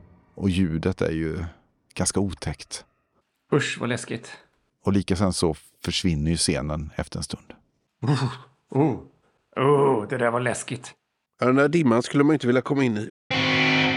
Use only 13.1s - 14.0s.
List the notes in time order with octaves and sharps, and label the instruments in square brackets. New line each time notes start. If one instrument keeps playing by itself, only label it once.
[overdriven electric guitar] C4 F#4